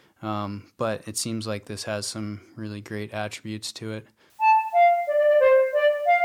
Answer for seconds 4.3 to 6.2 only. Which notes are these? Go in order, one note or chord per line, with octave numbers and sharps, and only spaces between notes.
A5
F5
D5
D5
D5
C5
D5
F5